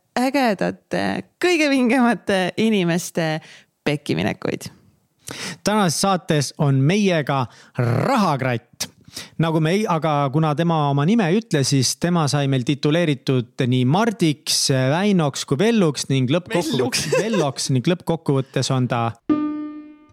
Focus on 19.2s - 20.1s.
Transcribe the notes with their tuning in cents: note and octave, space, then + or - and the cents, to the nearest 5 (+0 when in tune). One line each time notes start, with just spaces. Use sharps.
D4 +40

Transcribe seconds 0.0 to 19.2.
ägedate, kõige vingemate inimeste pekkiminekuid. tänases saates on meiega Rahakratt nagu me ei, aga kuna tema oma nime ei ütle, siis tema sai meil tituleeritud nii Mardiks, Väinoks kui Velluks ning lõppkokkuvõttes, Velloks ning lõppkokkuvõttes on ta.